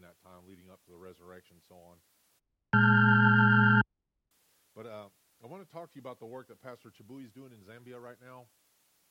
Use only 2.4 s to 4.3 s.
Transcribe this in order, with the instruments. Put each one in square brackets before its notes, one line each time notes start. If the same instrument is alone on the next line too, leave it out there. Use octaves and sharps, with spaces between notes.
[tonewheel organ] A#2 G#3 A5 F6 G6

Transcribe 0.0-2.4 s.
that time leading up to the resurrection and so on.